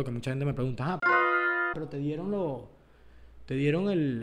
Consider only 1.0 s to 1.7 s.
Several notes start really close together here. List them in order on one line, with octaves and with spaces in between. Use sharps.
F5 F4 B4 D#5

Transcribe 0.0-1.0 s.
lo que mucha gente me pregunta, ah,